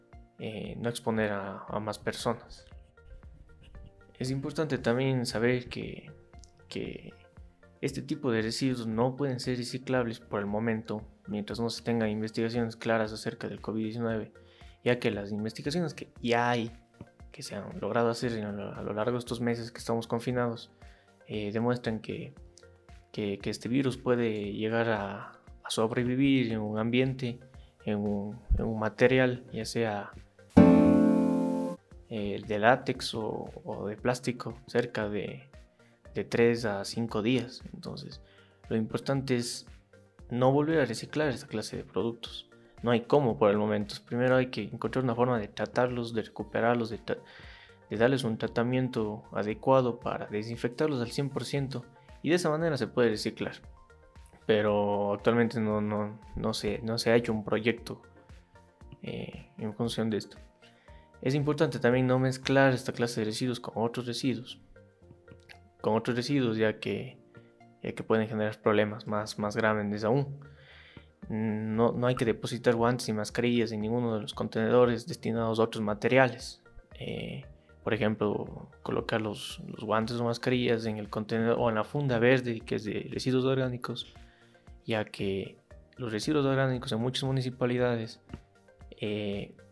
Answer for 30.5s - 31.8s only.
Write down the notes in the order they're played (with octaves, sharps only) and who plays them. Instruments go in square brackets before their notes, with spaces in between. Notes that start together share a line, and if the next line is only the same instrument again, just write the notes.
[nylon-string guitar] F3 A3 C4 D4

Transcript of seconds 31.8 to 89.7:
eh, de látex o, de plástico cerca de, de 3 a 5 días. Entonces, lo importante es no volver a reciclar esta clase de productos. No hay cómo por el momento. Primero hay que encontrar una forma de tratarlos, de recuperarlos, de, darles un tratamiento adecuado para desinfectarlos al 100% y de esa manera se puede reciclar. Pero actualmente no, no, no, se, no se ha hecho un proyecto eh, en función de esto. Es importante también no mezclar esta clase de residuos con otros residuos, con otros residuos ya que, que pueden generar problemas más, más graves aún. No, no, hay que depositar guantes y mascarillas en ninguno de los contenedores destinados a otros materiales. Eh, por ejemplo, colocar los, los, guantes o mascarillas en el contenedor o en la funda verde que es de residuos orgánicos, ya que los residuos orgánicos en muchas municipalidades eh,